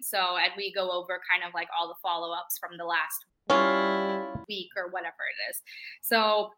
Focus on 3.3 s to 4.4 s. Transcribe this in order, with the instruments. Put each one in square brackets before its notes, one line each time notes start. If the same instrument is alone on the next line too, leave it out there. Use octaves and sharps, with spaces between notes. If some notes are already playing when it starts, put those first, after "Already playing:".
[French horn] G3 [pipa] C#4 F4 [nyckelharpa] E4 [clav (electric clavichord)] C#5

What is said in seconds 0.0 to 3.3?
So, and we go over kind of like all the follow ups from the last